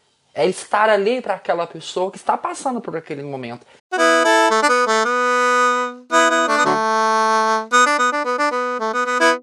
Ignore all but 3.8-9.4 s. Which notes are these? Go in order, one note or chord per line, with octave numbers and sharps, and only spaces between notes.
F#4
B3 E4
E4 A4
A3
D4
B3
A3
B3
B3 E4
B3 E4
A3 D4
B3
D3 F#3 A3
B3
D4
B3
D4
B3
D4
B3
A3
B3
B3
B3 E4